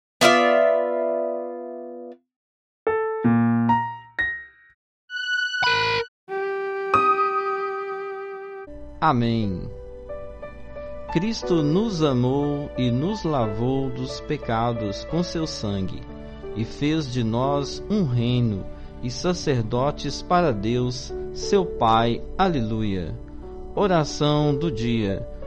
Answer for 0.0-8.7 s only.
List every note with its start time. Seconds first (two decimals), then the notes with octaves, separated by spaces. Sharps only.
0.21 B3 F4 D5 E5
2.87 A4
3.24 A#2
3.69 A#5
4.19 A#6
5.08 F#6
5.64 A#4 B5
6.30 G4
6.94 D#6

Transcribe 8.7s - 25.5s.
Amém. Cristo nos amou e nos lavou dos pecados com seu sangue, e fez de nós um reino e sacerdotes para Deus, seu Pai. Aleluia. Oração do dia.